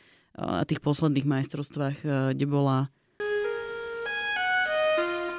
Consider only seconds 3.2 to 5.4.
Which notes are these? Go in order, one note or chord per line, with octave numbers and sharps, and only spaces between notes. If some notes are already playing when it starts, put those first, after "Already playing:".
Already playing: G#4
A#4
G#5
F#5
D#5
F4